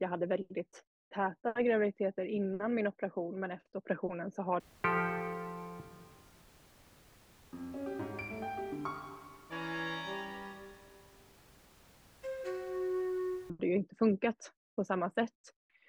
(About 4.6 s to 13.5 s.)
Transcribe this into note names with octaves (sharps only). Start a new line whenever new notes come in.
F3 G4 A4
F2
C#4
G4
G#2
D7
A3
G5
G4
D3
C#6
E3 C#4 D5 A#5
G3
C5
F#4